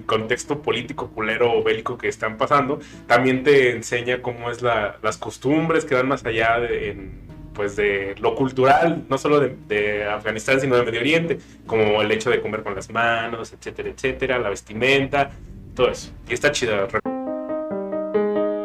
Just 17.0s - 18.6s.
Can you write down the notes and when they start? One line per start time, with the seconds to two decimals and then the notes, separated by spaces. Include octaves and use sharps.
17.05 C4
17.27 D#4
17.49 D#4
17.71 G3
17.92 D#4
18.14 G#3
18.36 D#4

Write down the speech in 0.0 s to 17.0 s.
contexto político culero o bélico que están pasando, también te enseña cómo es la, las costumbres que van más allá de, en, pues de lo cultural, no solo de, de Afganistán, sino de Medio Oriente, como el hecho de comer con las manos, etcétera, etcétera, la vestimenta, todo eso. Y está chida.